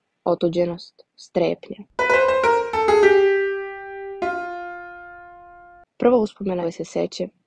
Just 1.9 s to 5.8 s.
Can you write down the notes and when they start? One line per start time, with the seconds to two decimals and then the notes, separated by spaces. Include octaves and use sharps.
1.99 B4
2.09 B4
2.13 C5
2.28 C5
2.43 A#4
2.73 A4
2.88 G#4
3.03 G4
4.22 F4